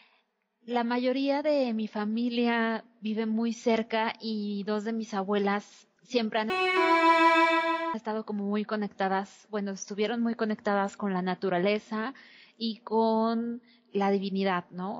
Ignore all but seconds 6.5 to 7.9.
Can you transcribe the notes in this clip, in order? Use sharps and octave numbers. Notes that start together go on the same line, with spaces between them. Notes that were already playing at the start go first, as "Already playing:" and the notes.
Already playing: F#4
E4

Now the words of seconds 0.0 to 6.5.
la mayoría de mi familia vive muy cerca y dos de mis abuelas siempre han